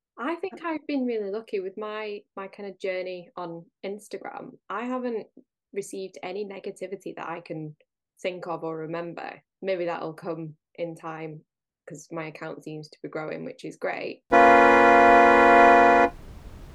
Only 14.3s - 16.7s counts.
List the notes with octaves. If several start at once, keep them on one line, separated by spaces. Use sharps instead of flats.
A#3 C#4 F4 B4